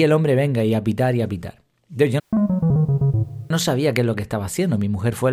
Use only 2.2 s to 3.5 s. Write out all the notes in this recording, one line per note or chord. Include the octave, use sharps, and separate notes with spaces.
A3
G#3
F#3
E3
C#3
D#3
C#3
C#3
A2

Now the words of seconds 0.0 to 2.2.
el hombre venga y a pitar y a pitar. Yo,